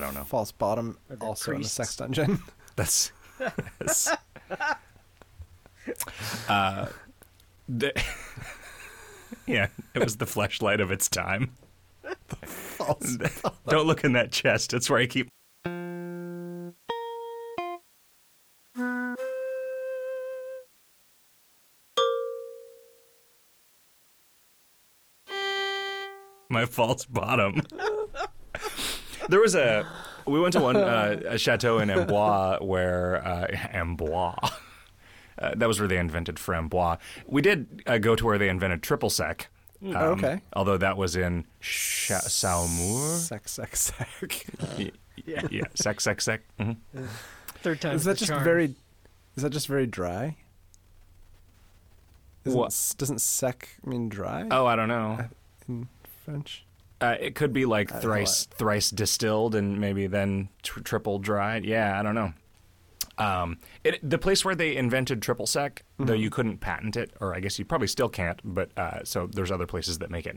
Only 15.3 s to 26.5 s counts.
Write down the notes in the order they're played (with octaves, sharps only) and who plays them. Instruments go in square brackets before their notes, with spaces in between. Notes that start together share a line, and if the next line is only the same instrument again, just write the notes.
[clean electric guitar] F3
A#4
F4
[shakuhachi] B3
C5
[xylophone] A#4 C5 D6
[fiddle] G4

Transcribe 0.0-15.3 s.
don't know. False bottom, Are there also in a sex dungeon. That's. that's uh, the, yeah, it was the flashlight of its time. Don't look in that chest. It's where I keep